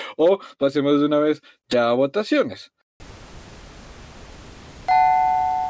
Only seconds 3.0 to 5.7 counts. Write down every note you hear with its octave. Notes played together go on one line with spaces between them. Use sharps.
F#5 A5